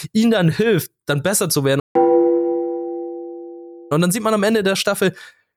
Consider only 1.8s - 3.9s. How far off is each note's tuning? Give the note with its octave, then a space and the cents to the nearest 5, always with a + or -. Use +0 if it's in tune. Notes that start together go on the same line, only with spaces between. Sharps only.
F4 -30 B4 -10 G5 -5